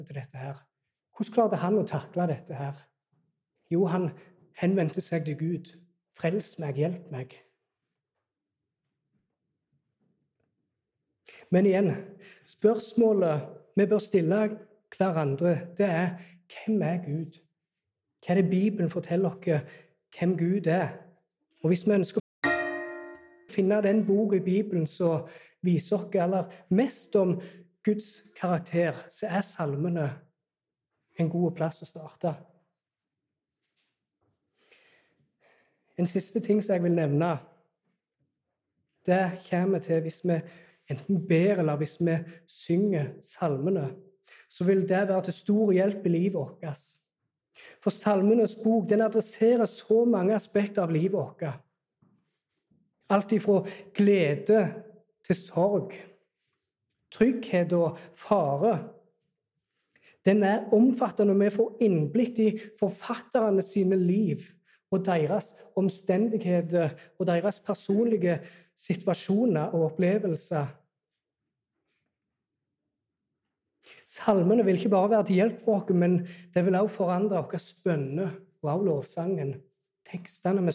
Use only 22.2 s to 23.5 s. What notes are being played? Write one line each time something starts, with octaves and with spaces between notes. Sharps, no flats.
D4 F4 D#5 A#6